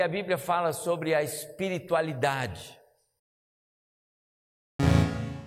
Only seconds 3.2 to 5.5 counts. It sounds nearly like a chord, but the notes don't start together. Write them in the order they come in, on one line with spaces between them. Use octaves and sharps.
C#3 E2 A2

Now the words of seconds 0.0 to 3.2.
a Bíblia fala sobre a espiritualidade,